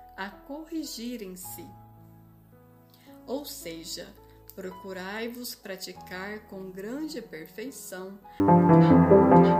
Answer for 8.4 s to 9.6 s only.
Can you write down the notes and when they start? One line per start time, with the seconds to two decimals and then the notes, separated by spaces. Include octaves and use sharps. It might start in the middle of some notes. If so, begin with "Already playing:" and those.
Already playing: G2
8.48 F3
8.69 E3
8.90 F2
9.11 G3
9.31 F3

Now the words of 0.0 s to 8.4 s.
a corrigirem-se. Ou seja, procurai-vos praticar com grande perfeição